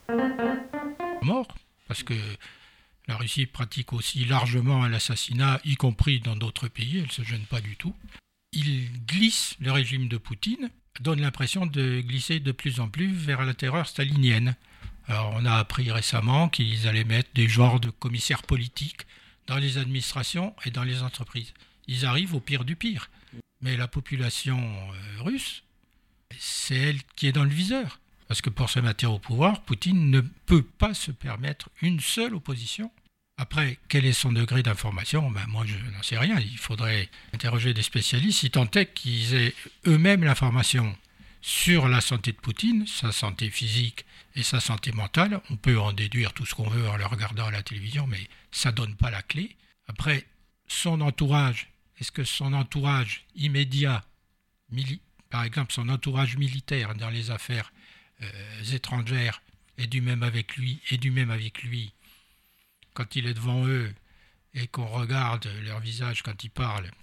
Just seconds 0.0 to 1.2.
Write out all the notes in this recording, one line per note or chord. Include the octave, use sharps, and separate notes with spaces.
A#3
C4
A#3
C4
D4
F4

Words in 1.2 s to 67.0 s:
morts, parce que la Russie pratique aussi largement l'assassinat, y compris dans d'autres pays, elle ne se gêne pas du tout. Il glisse, le régime de Poutine donne l'impression de glisser de plus en plus vers la terreur stalinienne. Alors on a appris récemment qu'ils allaient mettre des genres de commissaires politiques dans les administrations et dans les entreprises. Ils arrivent au pire du pire. Mais la population euh, russe, c'est elle qui est dans le viseur. Parce que pour se mettre au pouvoir, Poutine ne peut pas se permettre une seule opposition. Après, quel est son degré d'information? Ben, Moi, je n'en sais rien. Il faudrait interroger des spécialistes, si tant est qu'ils aient eux-mêmes l'information sur la santé de Poutine, sa santé physique et sa santé mentale. On peut en déduire tout ce qu'on veut en le regardant à la télévision, mais ça ne donne pas la clé. Après, son entourage est-ce que son entourage immédiat, par exemple son entourage militaire dans les affaires étrangères, est du même avec lui, et du même avec lui quand il est devant eux et qu'on regarde leur visage quand ils parlent,